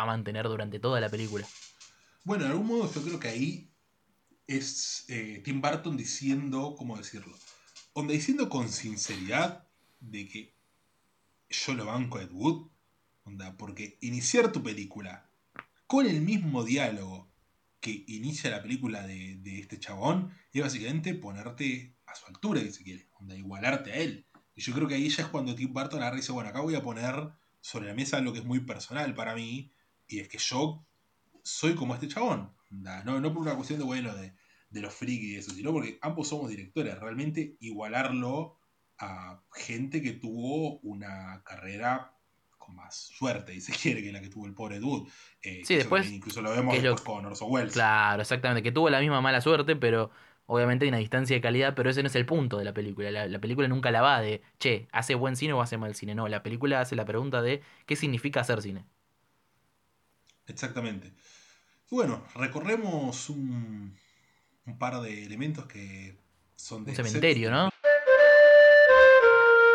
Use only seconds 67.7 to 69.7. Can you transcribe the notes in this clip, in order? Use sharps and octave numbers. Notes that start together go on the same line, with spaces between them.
D5
C5
D5
C5
A#4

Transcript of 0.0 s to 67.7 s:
a mantener durante toda la película. Bueno, de algún modo yo creo que ahí es eh, Tim Burton diciendo, ¿cómo decirlo? Donde diciendo con sinceridad de que yo lo banco a Ed Wood, onda, porque iniciar tu película con el mismo diálogo que inicia la película de, este chabón es básicamente ponerte a su altura, si se quiere, igualarte a él. Y yo creo que ahí ya es cuando Tim Burton agarra y dice, bueno, acá voy a poner sobre la mesa lo que es muy personal para mí, y es que yo soy como este chabón. no, no por una cuestión de, bueno, de, de los frikis y eso, sino porque ambos somos directores. Realmente igualarlo a gente que tuvo una carrera más suerte, y se quiere, que la que tuvo el pobre Dude. Eh, sí, después. Incluso lo vemos con Orson Welles. Claro, exactamente, que tuvo la misma mala suerte, pero obviamente hay una distancia de calidad, pero ese no es el punto de la película. La, película nunca la va de, che, ¿hace buen cine o hace mal cine? No, la película hace la pregunta de, ¿qué significa hacer cine? Exactamente. bueno, recorremos un, un par de elementos que un cementerio, ¿no?